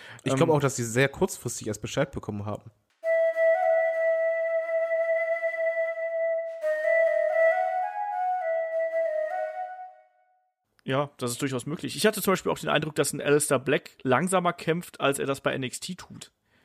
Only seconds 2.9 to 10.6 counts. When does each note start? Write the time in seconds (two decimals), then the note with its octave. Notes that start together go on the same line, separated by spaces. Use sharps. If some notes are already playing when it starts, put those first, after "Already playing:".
3.04 E5
3.34 E5
3.55 F#5
3.63 E5
3.93 E5
6.62 D#5
6.84 E5
7.07 D#5
7.29 F#5
7.33 E5
7.52 F#5
7.82 G#5
8.11 F#5
8.41 E5
8.72 E5
8.91 E5
9.02 E5
9.06 D#5
9.31 F#5